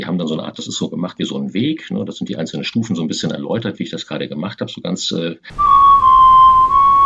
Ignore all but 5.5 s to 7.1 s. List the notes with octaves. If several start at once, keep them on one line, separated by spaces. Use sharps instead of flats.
D6
C#6
C6
C#6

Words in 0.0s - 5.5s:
Wir haben dann so eine Art, das ist so gemacht wie so ein Weg. Ne? Das sind die einzelnen Stufen so ein bisschen erläutert, wie ich das gerade gemacht habe, so ganz äh,